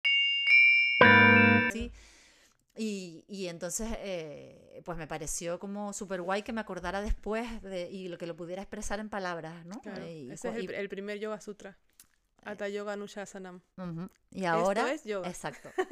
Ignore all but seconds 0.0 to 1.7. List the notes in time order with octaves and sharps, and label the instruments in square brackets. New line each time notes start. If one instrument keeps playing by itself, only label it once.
[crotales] C#7 F7
C#7 D7
[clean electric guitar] G#2 A#3 B4 [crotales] G6 A6
[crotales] E7